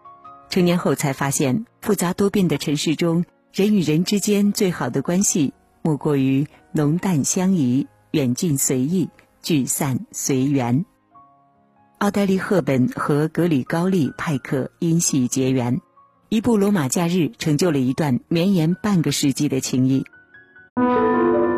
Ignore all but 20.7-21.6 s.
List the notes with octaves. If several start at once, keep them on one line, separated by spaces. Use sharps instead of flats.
B3
A4
F4
D5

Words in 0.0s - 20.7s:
成年后才发现，复杂多变的城市中，人与人之间最好的关系，莫过于浓淡相宜，远近随意。聚散随缘。奥黛丽·赫本和格里高利·派克因戏结缘，一部《罗马假日》成就了一段绵延半个世纪的情谊。